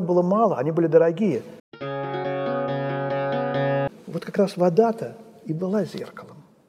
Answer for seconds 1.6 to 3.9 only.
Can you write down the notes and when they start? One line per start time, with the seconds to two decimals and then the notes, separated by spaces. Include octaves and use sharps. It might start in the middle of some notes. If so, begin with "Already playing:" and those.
1.73 A#4
1.81 C#3 G#4
2.03 F#3
2.14 F#4
2.25 C#3
2.46 B3
2.68 C#3
2.89 F#3
3.10 C#3
3.32 B3
3.54 C#3